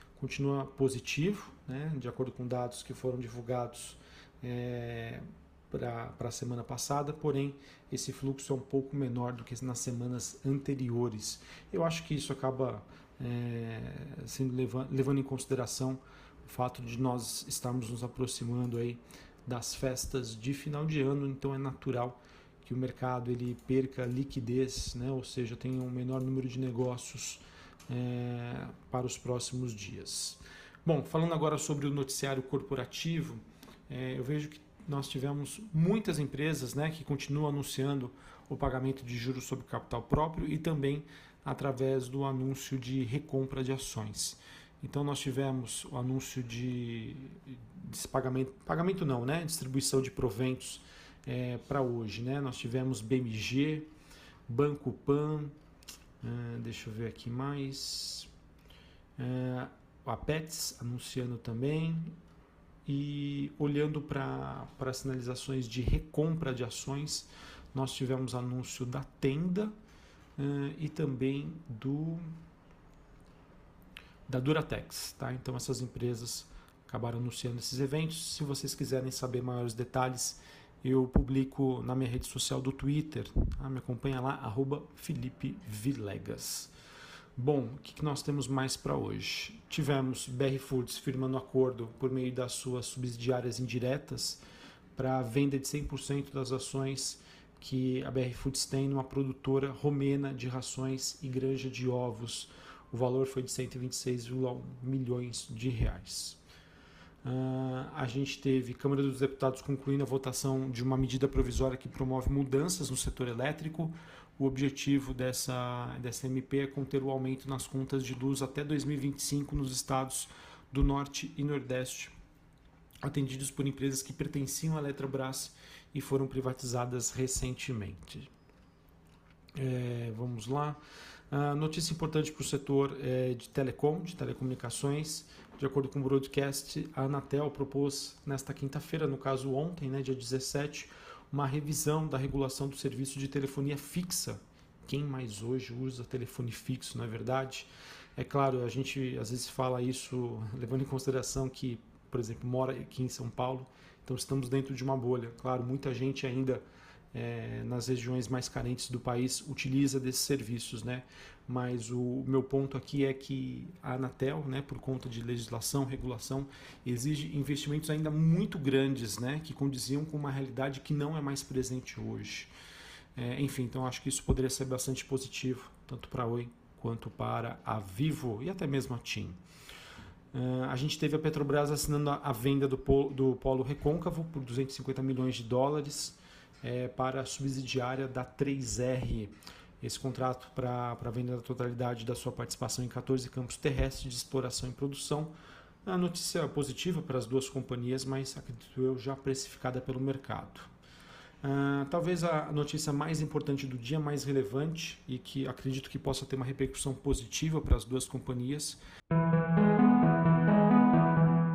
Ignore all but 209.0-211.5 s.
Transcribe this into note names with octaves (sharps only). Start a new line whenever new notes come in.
E3
E3
G#3
B3
E3
E3
G#3
B3
E3
E3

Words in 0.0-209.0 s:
continua positivo, né, de acordo com dados que foram divulgados eh, para a semana passada, porém esse fluxo é um pouco menor do que nas semanas anteriores. Eu acho que isso acaba é, sendo levando, levando em consideração o fato de nós estarmos nos aproximando aí das festas de final de ano, então é natural que o mercado ele perca liquidez, né? ou seja, tenha um menor número de negócios é, para os próximos dias. Bom, falando agora sobre o noticiário corporativo, é, eu vejo que nós tivemos muitas empresas né, que continuam anunciando o pagamento de juros sobre capital próprio e também através do anúncio de recompra de ações. Então nós tivemos o anúncio de, de pagamento, pagamento não, né, distribuição de proventos é, para hoje. Né? Nós tivemos BMG, Banco Pan, é, deixa eu ver aqui mais, é, a Pets anunciando também, e olhando para sinalizações de recompra de ações, nós tivemos anúncio da Tenda uh, e também do da Duratex. Tá? Então essas empresas acabaram anunciando esses eventos. Se vocês quiserem saber maiores detalhes, eu publico na minha rede social do Twitter. Tá? Me acompanha lá, arroba Felipe Vilegas. Bom, o que nós temos mais para hoje? Tivemos BR Foods firmando acordo por meio das suas subsidiárias indiretas para a venda de 100% das ações que a BR Foods tem numa produtora romena de rações e granja de ovos. O valor foi de 126,1 milhões de reais. Uh, a gente teve Câmara dos Deputados concluindo a votação de uma medida provisória que promove mudanças no setor elétrico. O objetivo dessa, dessa MP é conter o aumento nas contas de luz até 2025 nos estados do Norte e Nordeste, atendidos por empresas que pertenciam à Eletrobras e foram privatizadas recentemente. É, vamos lá. Notícia importante para o setor é, de telecom, de telecomunicações. De acordo com o broadcast, a Anatel propôs nesta quinta-feira, no caso ontem, né, dia 17, uma revisão da regulação do serviço de telefonia fixa. Quem mais hoje usa telefone fixo, não é verdade? É claro, a gente às vezes fala isso levando em consideração que, por exemplo, mora aqui em São Paulo, então estamos dentro de uma bolha. Claro, muita gente ainda é, nas regiões mais carentes do país utiliza desses serviços, né? Mas o meu ponto aqui é que a Anatel, né, por conta de legislação, regulação, exige investimentos ainda muito grandes, né, que condiziam com uma realidade que não é mais presente hoje. É, enfim, então acho que isso poderia ser bastante positivo, tanto para a Oi quanto para a Vivo e até mesmo a TIM. Uh, a gente teve a Petrobras assinando a, venda do polo, do polo recôncavo por 250 milhões de dólares é, para a subsidiária da 3R. Esse contrato para a venda da totalidade da sua participação em 14 campos terrestres de exploração e produção. A notícia positiva para as duas companhias, mas acredito eu já precificada pelo mercado. Uh, talvez a notícia mais importante do dia, mais relevante e que acredito que possa ter uma repercussão positiva para as duas companhias,